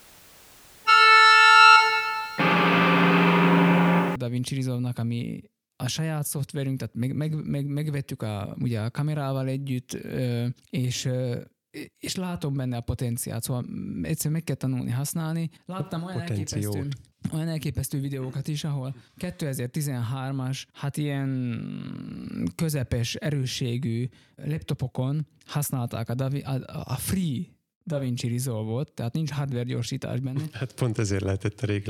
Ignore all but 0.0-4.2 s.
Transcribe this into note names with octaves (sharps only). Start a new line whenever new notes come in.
A4 E6 F6
F3 C#4 D4 G4 G#4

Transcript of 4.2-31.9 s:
DaVinci Resolve-nak, ami a saját szoftverünk, tehát meg, meg, meg, megvettük a, ugye a kamerával együtt, és és látom benne a potenciált, szóval egyszerűen meg kell tanulni használni. Láttam olyan Potenciót. elképesztő, olyan elképesztő videókat is, ahol 2013-as, hát ilyen közepes erősségű laptopokon használták a, Davi, a, a free DaVinci Resolve-ot, tehát nincs hardware gyorsítás benne, Hát pont ezért lehetett a régi